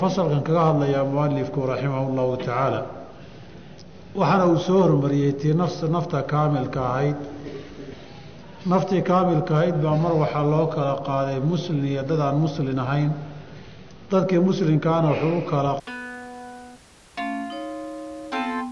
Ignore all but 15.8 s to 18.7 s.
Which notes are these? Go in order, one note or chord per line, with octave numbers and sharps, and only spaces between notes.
B3
A3 C#4 F4
D#4 C#5
B3 C4 F4 A4 G5 C6